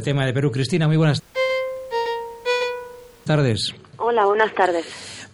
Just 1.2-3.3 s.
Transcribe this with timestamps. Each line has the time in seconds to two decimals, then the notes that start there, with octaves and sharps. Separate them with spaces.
1.36 C5
1.92 A#4
2.46 B4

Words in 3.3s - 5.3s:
tardes. Hola, buenas tardes.